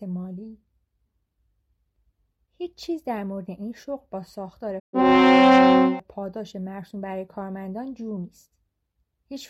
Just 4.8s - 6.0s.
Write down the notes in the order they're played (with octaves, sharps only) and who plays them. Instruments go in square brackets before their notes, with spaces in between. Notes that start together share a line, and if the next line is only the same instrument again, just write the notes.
[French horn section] F#3 C4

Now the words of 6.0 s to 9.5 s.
پاداش مرسوم برای کارمندان جور نیست. هیچ